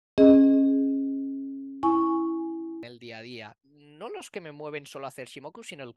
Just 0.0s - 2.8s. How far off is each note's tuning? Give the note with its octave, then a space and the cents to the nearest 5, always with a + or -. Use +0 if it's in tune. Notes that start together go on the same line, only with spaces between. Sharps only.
C#4 -25 G#4 +0 D#5 +0
E4 +0 G#5 +0 C#6 +0